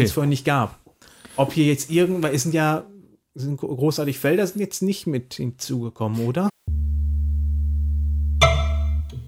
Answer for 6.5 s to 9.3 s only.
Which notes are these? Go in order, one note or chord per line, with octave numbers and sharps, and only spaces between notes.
D2
E5 C6 D6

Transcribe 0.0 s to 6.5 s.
den es vorher nicht gab. Ob hier jetzt irgendwann, es sind ja sind großartig Felder, sind jetzt nicht mit hinzugekommen, oder?